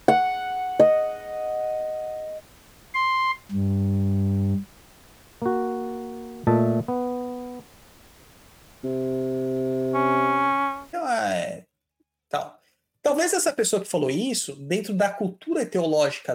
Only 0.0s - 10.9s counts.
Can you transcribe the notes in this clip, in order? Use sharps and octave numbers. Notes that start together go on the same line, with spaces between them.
F#5
D#5
C6
G2
A#3 F#4
A#2 A3 D#5 E5 A5
B3
C3
C#4